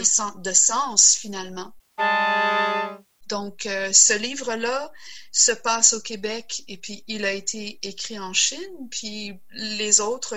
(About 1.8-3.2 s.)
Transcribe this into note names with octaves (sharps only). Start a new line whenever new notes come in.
G3 G#3 A5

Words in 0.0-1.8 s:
sens, de, sens, finalement.